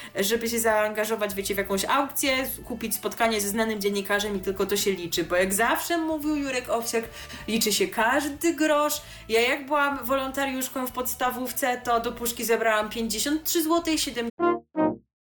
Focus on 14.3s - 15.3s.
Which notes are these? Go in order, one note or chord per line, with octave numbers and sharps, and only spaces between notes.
D#2 D#3 A#3 F4
C2 A#2 F#3 C4 D#4